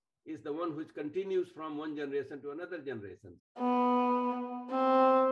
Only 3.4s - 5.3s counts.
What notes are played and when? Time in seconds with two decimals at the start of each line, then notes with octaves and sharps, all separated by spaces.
3.59 B3
4.70 C4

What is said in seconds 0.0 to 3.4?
is the one which continues from one generation to another generation.